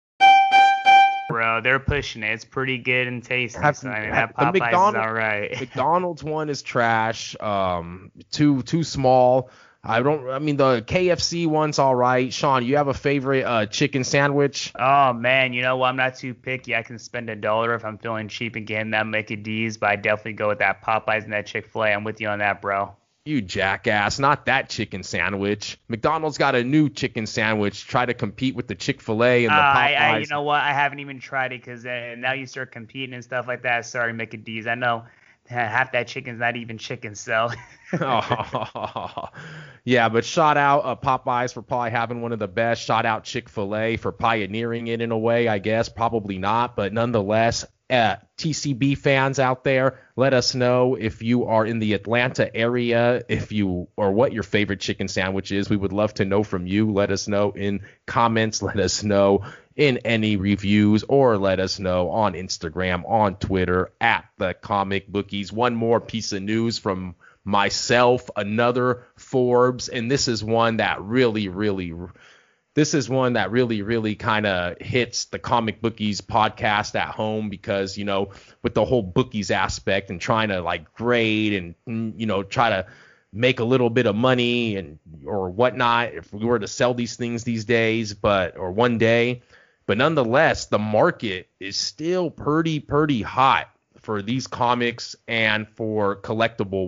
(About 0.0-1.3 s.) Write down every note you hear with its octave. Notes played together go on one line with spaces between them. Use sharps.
G5
G5
G5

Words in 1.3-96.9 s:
It, bro. They're pushing it. It's pretty good and tasty. Have, so, I mean, that Popeyes McDonald's, is all right. McDonald's one is trash. Um, too too small. I don't. I mean, the KFC one's all right. Sean, you have a favorite uh, chicken sandwich? Oh man, you know what? I'm not too picky. I can spend a dollar if I'm feeling cheap and getting that Mickey D's, but I definitely go with that Popeyes and that Chick Fil A. I'm with you on that, bro. You jackass! Not that chicken sandwich. McDonald's got a new chicken sandwich. Try to compete with the Chick Fil A and the uh, Popeyes. I, I, you know what? I haven't even tried it because uh, now you start competing and stuff like that. Sorry, Mickey D's. I know half that chicken's not even chicken, so. oh, yeah, but shout out uh, Popeyes for probably having one of the best. Shout out Chick Fil A for pioneering it in a way, I guess. Probably not, but nonetheless, uh, TCB fans out there, let us know if you are in the Atlanta area, if you or what your favorite chicken sandwich is. We would love to know from you. Let us know in comments. Let us know in any reviews or let us know on Instagram, on Twitter at the comic bookies. One more piece of news from myself, another Forbes, and this is one that really, really this is one that really, really kind of hits the comic bookies podcast at home because, you know, with the whole bookies aspect and trying to like grade and, mm, you know, try to make a little bit of money and or whatnot if we were to sell these things these days, but or one day. But nonetheless, the market is still pretty, pretty hot for these comics and for collectible